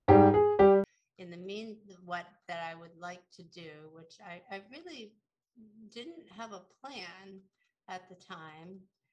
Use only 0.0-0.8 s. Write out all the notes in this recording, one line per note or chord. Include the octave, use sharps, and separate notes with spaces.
G#2 G3 G4
G#4
G3 G4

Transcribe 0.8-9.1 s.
in the mean what that I would like to do, which I, I really didn't have a plan at the time.